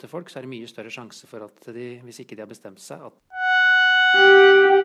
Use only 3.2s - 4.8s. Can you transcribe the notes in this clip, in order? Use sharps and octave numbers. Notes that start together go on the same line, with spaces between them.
F#5
G4